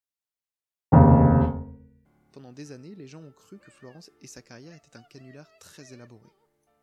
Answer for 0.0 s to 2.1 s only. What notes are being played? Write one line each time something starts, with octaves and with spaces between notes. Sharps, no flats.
F1 D#2 C#3